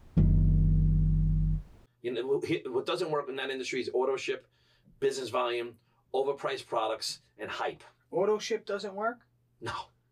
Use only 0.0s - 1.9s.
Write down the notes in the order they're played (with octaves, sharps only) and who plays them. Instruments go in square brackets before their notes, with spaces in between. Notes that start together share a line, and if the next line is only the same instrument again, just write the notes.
[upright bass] F#1 D#3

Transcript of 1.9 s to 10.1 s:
You know what doesn't work in that industry is auto ship, business volume, overpriced products, and hype. Auto ship doesn't work. No.